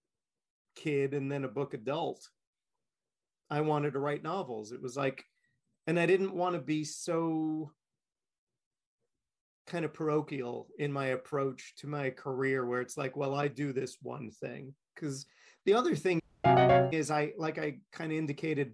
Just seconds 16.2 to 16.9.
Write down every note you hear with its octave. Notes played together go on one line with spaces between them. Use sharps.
C3 F#3 F5 G#5
D#5 F#5
C#5 F5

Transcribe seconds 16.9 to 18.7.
is i like i kind of indicated